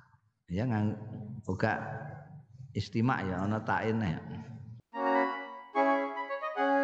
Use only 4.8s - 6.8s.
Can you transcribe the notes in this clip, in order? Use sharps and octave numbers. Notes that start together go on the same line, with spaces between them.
A#3 C#4 F#4 A#5
A#5
B5
C#4 E4 G#4 C#6
C#6
B5
C#5
D#5
C#4 G#4 F#5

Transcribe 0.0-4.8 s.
ya ngang buka istimak ya ana ya.